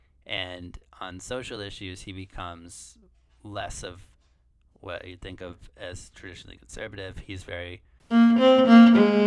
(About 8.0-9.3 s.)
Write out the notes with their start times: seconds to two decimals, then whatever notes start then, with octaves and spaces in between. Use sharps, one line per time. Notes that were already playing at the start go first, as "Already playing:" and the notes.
8.11 A#3
8.39 C4
8.67 A#3
8.96 G#3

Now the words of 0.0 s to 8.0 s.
and on social issues he becomes less of what you think of as traditionally conservative he's very